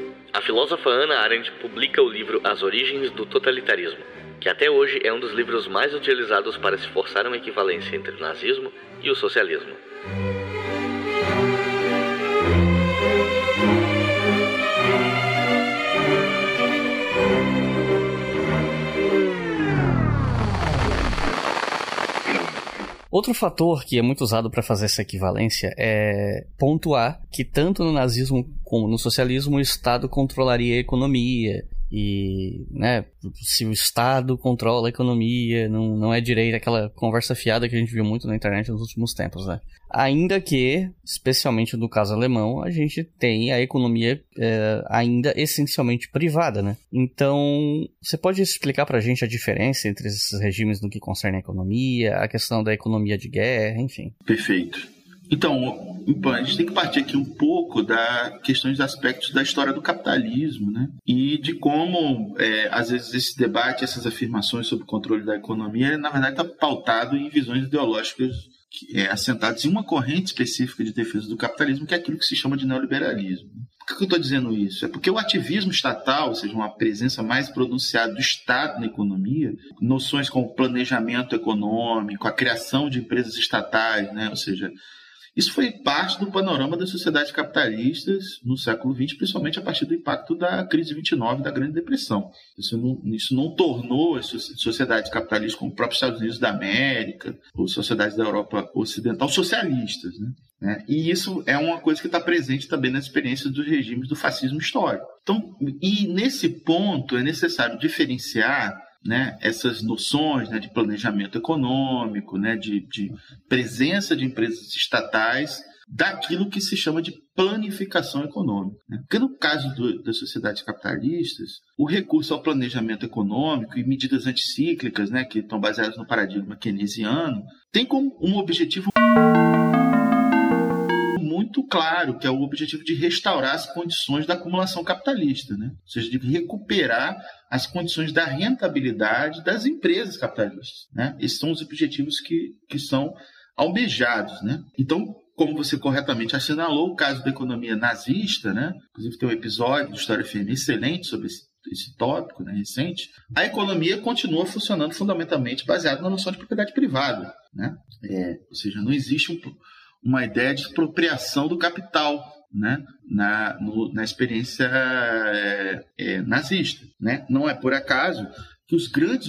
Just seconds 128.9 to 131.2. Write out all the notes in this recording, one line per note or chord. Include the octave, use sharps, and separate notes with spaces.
A#3
E3
E4
A#3
C4
A3
C4
E4
F3
F3
F4